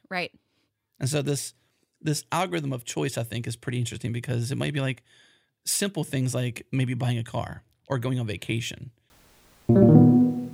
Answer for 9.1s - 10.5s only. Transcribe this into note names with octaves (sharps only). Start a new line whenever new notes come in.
A#2
G3
A#2
D#3
B3